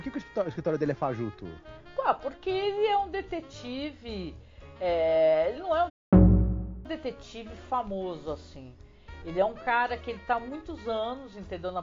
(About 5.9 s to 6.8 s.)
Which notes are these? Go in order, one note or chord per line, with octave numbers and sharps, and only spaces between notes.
A#1 G#2 F#3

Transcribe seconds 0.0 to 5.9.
que, que o escritório, dele é fajuto? Pô, porque ele é um detetive. é, ele não é um